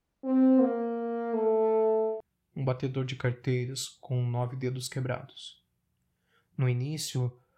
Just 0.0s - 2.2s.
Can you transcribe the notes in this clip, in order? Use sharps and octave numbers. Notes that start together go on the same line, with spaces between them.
C4
A#3
A3